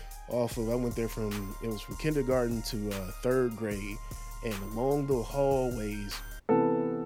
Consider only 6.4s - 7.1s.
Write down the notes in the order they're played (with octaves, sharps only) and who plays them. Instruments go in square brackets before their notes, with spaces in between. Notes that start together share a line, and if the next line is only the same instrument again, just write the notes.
[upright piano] C3 E3 B3 A4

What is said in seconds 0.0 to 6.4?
off of, I went there from, it was from kindergarten to uh, third grade. And along the hallways